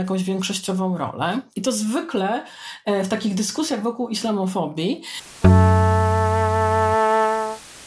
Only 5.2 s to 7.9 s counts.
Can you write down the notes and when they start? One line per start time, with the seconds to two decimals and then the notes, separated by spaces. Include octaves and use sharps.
5.44 F#2 A3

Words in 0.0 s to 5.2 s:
jakąś większościową rolę. I to zwykle e, w takich dyskusjach wokół islamofobii